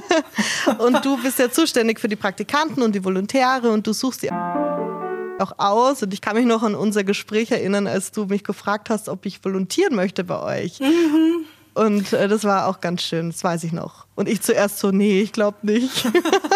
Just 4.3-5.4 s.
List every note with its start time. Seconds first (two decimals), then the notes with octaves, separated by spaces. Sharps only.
4.31 F3
4.55 D4
4.78 A3
5.01 F#4